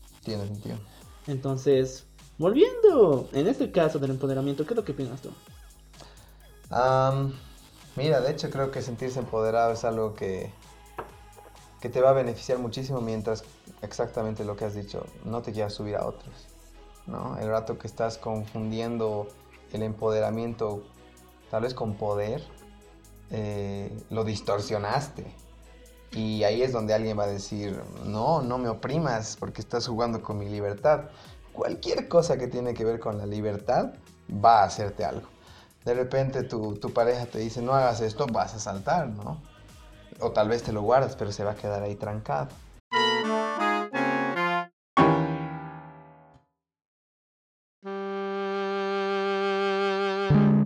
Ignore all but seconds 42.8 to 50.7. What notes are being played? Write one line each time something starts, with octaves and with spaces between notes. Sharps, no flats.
B2 A#3 A4 A#4 B5
A3 D4
G#3 D#4 F4 G#4
C#3 A#3 C4 C#4 F#4 G#5
F3 F4
D#2 E3 C#4 G4 C#6
G3
D3 G#3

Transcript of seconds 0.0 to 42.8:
Tiene sentido. Entonces, volviendo en este caso del empoderamiento, ¿qué es lo que piensas tú? Am, mira, de hecho creo que sentirse empoderado es algo que, que te va a beneficiar muchísimo mientras exactamente lo que has dicho, no te quieras subir a otros. ¿No? El rato que estás confundiendo el empoderamiento tal vez con poder, eh, lo distorsionaste. Y ahí es donde alguien va a decir, no, no me oprimas porque estás jugando con mi libertad. Cualquier cosa que tiene que ver con la libertad va a hacerte algo. De repente tu, tu pareja te dice, no hagas esto, vas a saltar, ¿no? O tal vez te lo guardas, pero se va a quedar ahí trancado.